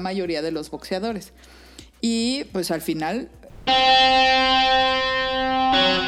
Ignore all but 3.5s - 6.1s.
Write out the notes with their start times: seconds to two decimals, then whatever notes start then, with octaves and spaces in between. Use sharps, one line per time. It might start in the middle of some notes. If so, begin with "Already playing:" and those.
3.68 C4
5.74 F#3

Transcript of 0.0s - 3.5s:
mayoría de los boxeadores. Y pues al final